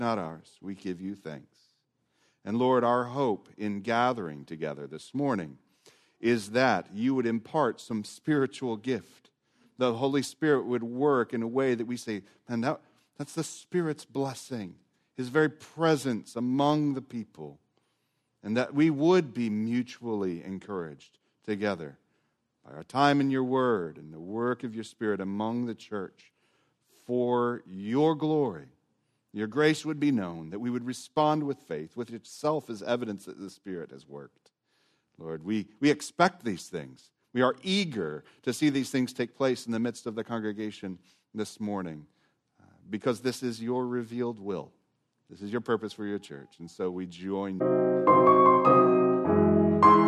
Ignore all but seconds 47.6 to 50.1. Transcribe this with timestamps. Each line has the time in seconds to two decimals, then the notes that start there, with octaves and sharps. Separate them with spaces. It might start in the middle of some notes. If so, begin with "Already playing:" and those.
Already playing: C3 F#3 C4 D#4
48.07 C3 F#3 C4 D#4 C6
48.27 C#6
48.46 C6
48.65 C3 F#3 C4 D#4 D#6
49.24 F#2 E3 G#3
49.83 E3 G#3 C6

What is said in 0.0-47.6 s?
not ours. We give you thanks. And Lord, our hope in gathering together this morning is that you would impart some spiritual gift. The Holy Spirit would work in a way that we say, man, that, that's the Spirit's blessing, His very presence among the people, and that we would be mutually encouraged together by our time in your word and the work of your spirit among the church for your glory your grace would be known, that we would respond with faith, which itself is evidence that the Spirit has worked. Lord, we, we expect these things. We are eager to see these things take place in the midst of the congregation this morning uh, because this is your revealed will. This is your purpose for your church. And so we join